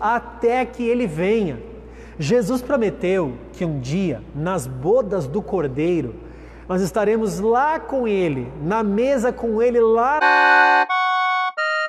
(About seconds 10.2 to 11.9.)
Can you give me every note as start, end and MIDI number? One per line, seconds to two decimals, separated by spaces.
10.21 10.83 62
10.21 10.83 66
10.21 10.83 72
10.21 10.83 78
10.21 10.83 80
10.21 10.83 90
10.89 11.48 78
10.89 11.48 85
11.58 11.85 75
11.58 11.85 89